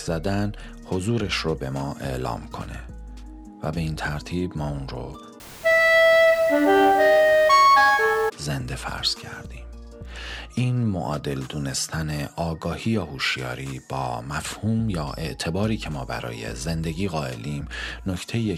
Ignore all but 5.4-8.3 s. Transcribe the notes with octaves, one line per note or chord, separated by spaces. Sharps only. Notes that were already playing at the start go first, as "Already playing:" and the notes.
E5
D4
G4
D#5
C#6
G#5
A4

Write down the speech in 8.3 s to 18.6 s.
زنده فرض کردیم. این معادل دونستن آگاهی یا هوشیاری با مفهوم یا اعتباری که ما برای زندگی قائلیم نکته